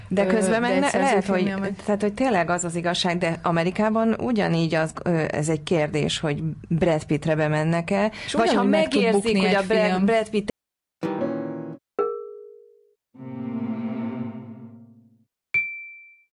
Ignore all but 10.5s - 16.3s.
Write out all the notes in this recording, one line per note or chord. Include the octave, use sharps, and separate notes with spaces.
D#3 E3 G3
A#2 C#4
G#4 A#4
A2 C3 A#3
D7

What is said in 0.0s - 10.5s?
De közben meg ne, lehet, hogy, tehát, hogy tényleg az az igazság, de Amerikában ugyanígy az, ez egy kérdés, hogy Brad Pittre bemennek-e, vagy ha megérzik, hogy a Brad, Brad Pitt